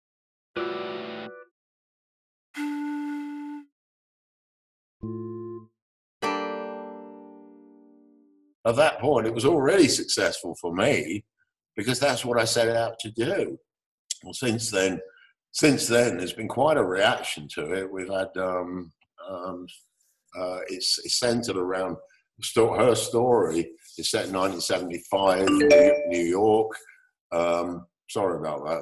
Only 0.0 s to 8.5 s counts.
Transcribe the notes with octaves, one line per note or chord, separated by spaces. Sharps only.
A2 G3 F4 F#4 B4 D5 E6
D4
A2 F4
G3 A#3 D4 A4 G5 B5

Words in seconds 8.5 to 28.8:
At that point it was already successful for me because that's what i set out to do. Well since then since then there's been quite a reaction to it. We've had um, um, uh, it's, it's centered around her story is set in 1975 New York. Um, sorry about that.